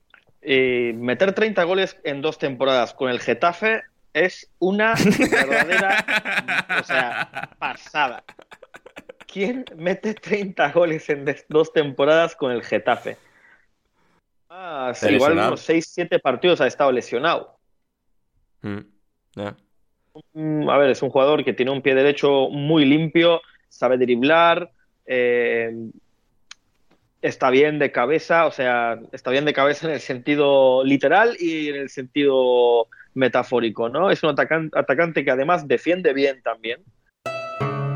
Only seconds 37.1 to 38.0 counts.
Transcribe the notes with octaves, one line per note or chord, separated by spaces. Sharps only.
E5
C#3 D4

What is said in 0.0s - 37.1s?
eh, meter 30 goles en dos temporadas con el Getafe es una verdadera, o sea, pasada. ¿Quién mete 30 goles en dos temporadas con el Getafe? Además, Está igual unos 6-7 partidos ha estado lesionado. Mm. Mm, A ver, es un jugador que tiene un pie derecho muy limpio, sabe driblar, eh, está bien de cabeza, o sea, está bien de cabeza en el sentido literal y en el sentido metafórico, ¿no? Es un atacan- atacante que además defiende bien también.